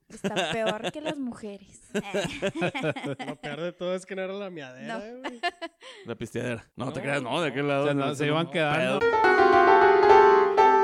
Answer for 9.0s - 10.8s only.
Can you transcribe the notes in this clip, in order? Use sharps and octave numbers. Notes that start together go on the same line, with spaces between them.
A#4
A4
F#4 G#4
F4 G4
F4 G4
G4 A4
F#4 G#4
G#4
G4 A4
G4 A4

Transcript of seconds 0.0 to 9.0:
Está peor que las mujeres. Lo peor de todo es que no era la miadera, No. La pisteadera. No, te creas, no, de no. aquel lado. O sea, no, no, eso se iban no. quedando.